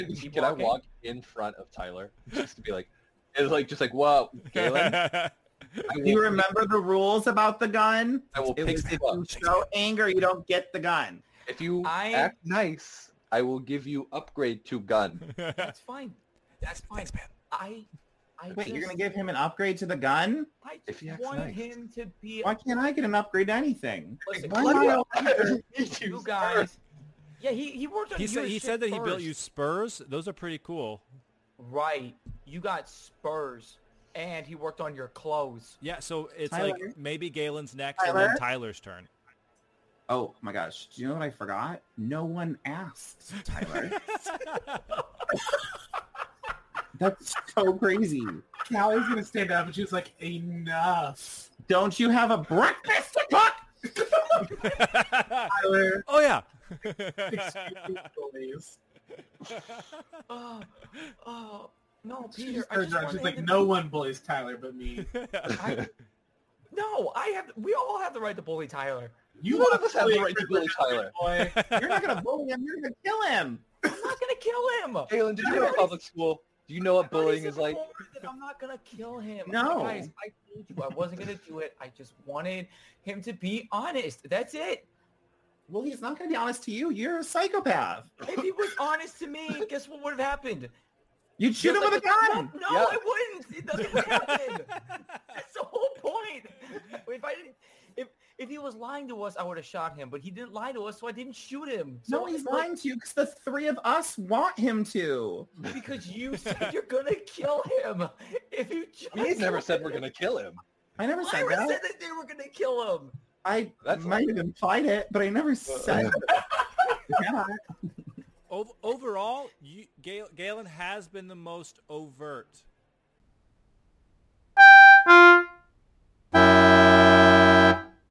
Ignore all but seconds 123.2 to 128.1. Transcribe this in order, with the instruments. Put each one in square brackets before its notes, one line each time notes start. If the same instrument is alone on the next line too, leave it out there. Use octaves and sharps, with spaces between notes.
[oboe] G5
F4
[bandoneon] F#2 E4 G5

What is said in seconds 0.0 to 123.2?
In, can I walk in front of Tyler just to be like, it's like just like, whoa, Galen, Do you remember the rules about the gun? I will It pick was if you you show anger, you don't get the gun. If you I- act nice, I will give you upgrade to gun. That's fine. That's fine. Man. I I Wait, you're gonna give him an upgrade to the gun? I if just he acts wanted nice. him to be. Why can't I get an upgrade to anything? Listen, Why Let am I me- you guys. Yeah, he he worked on he said he said that he built you spurs. Those are pretty cool. Right. You got spurs, and he worked on your clothes. Yeah, so it's Tyler? like maybe Galen's next, and then Tyler's turn. Oh my gosh! Do you know what I forgot? No one asked, Tyler. That's so crazy. Callie's gonna stand up and she's like, enough. Don't you have a breakfast to cook? Tyler, oh yeah. excuse me, please. Oh, oh, no, She Peter. just I just she's like, no be- one bullies Tyler but me. I, no, I have. We all have the right to bully Tyler. You None of want us have the right to bully Tyler. boy. You're not gonna bully him. You're gonna kill him. I'm not gonna kill him. Galen, did you go to public school? Do you know what bullying is like? I'm not gonna kill him. No. guys, I told you I wasn't gonna do it. I just wanted him to be honest. That's it. Well, he's not gonna be honest to you. You're a psychopath. If he was honest to me, guess what would have happened? You'd shoot him Just with a gun. No, no Yeah. I wouldn't. It doesn't happen. That's the whole point. If I didn't, if if he was lying to us, I would have shot him. But he didn't lie to us, so I didn't shoot him. So No, he's it's like- lying to you because the three of us want him to. because you said you're gonna kill him. If you just We never said we're gonna kill him. I never said Lyra that. said that they were gonna kill him. I That's might have implied it, but I never uh, said uh. yeah. Ov- overall, you, Gal- Galen has been the most overt